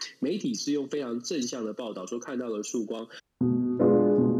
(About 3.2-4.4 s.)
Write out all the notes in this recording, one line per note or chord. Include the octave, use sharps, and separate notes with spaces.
B2
G#3 B3 D4 F4
B2